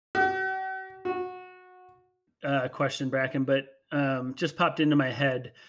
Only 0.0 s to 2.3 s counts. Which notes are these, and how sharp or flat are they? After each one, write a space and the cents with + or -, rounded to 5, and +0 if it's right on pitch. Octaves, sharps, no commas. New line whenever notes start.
F#4 +45
F#4 -20